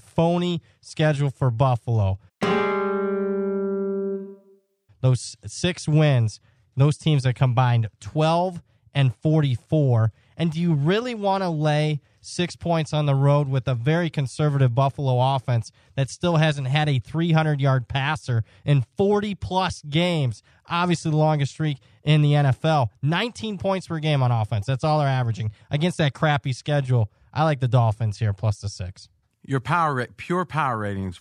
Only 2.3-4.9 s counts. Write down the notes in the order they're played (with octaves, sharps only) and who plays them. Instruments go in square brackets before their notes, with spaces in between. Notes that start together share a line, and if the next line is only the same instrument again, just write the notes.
[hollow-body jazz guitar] G3 G#3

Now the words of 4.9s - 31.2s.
Those six wins, those teams are combined 12 and 44. And do you really want to lay six points on the road with a very conservative Buffalo offense that still hasn't had a 300 yard passer in 40 plus games? Obviously, the longest streak in the NFL. 19 points per game on offense. That's all they're averaging against that crappy schedule. I like the Dolphins here, plus the six. Your power ra- pure power ratings.